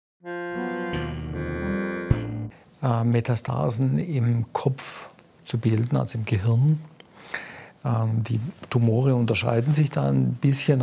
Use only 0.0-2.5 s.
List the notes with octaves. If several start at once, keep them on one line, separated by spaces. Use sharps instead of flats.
F3
F#3 B3
D#2 B2 D#3
F2 D3
G3 A#3
A1 A2 D4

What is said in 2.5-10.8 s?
äh, Metastasen im Kopf zu bilden, also im Gehirn. Ähm, die Tumore unterscheiden sich da ein bisschen.